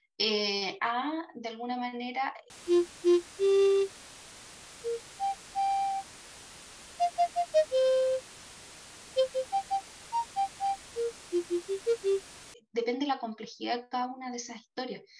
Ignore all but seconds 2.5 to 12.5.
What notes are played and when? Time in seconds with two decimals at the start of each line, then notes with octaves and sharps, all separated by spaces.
2.68 F4
3.04 F4
3.39 G4
4.84 A#4
5.20 G5
5.55 G5
7.00 F5
7.18 F5
7.36 F5
7.54 D#5
7.72 C5
9.17 C5
9.34 C5
9.52 G5
9.71 G5
10.13 A#5
10.36 G5
10.61 G5
10.96 A#4
11.32 F4
11.50 F4
11.68 G4
11.86 A#4
12.04 G4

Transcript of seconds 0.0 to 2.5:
eh, de alguna manera,